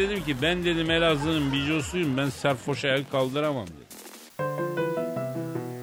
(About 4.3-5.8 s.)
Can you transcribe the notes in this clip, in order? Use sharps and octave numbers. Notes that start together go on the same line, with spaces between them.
D3 C5
F3 C5
E3 B4
B3 E5
C3 E5
E3
B2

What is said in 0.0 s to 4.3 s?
dedim ki ben dedim Elazığ'ın bicosuyum ben serfoşa el kaldıramam dedim.